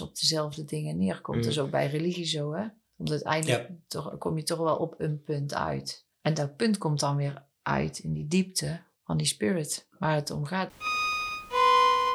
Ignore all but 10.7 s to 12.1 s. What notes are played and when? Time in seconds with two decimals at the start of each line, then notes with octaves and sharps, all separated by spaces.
10.82 D#6
11.52 B4 C6